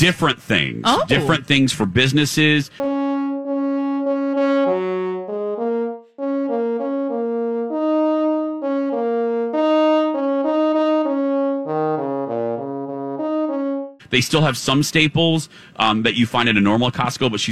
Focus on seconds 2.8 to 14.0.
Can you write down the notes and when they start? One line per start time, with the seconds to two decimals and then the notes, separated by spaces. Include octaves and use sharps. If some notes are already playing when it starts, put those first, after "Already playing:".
Already playing: C#4
3.46 C#4
4.06 C#4
4.36 C#4
4.67 F#3
5.28 G#3
5.58 A#3
6.19 C#4
6.49 A#3
6.80 C#4
7.10 A#3
7.71 D#4
8.62 C#4
8.93 A#3
9.54 D#4
10.14 C#4
10.44 D#4
10.75 D#4
11.05 C#4
11.66 D#3
11.97 C#3
12.27 A#2
12.57 C#3
12.88 C#3
13.19 D#4
13.49 C#4